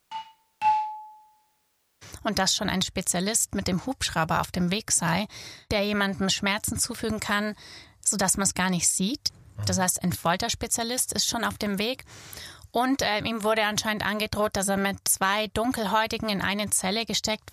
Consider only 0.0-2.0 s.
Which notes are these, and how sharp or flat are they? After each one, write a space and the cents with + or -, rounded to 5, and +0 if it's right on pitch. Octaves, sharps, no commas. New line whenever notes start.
A5 +20
A5 -45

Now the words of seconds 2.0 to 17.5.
und dass schon ein Spezialist mit dem Hubschrauber auf dem Weg sei, der jemandem Schmerzen zufügen kann, sodass man es gar nicht sieht. Das heißt, ein Folterspezialist ist schon auf dem Weg. Und äh, ihm wurde anscheinend angedroht, dass er mit zwei Dunkelhäutigen in eine Zelle gesteckt